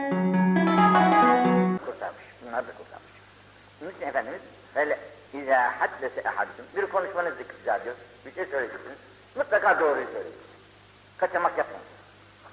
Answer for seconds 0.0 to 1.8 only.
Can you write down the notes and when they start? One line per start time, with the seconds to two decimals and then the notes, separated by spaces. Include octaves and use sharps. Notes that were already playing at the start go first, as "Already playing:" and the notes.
Already playing: C#4
0.11 F#3
0.34 F#3
0.56 E4
0.67 A4
0.78 F#3 G#4
0.95 F#4
1.01 E4
1.12 G#4
1.22 B3
1.28 F#4
1.45 F#3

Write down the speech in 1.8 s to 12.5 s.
kurtarmış. Bunlar da kurtarmış. Bunun için Efendimiz böyle İzâ haddese ehadüküm bir konuşmanız iktiza diyor. Bir şey söyleyeceksiniz. Mutlaka doğruyu söyleyin. Kaçamak yapmayın.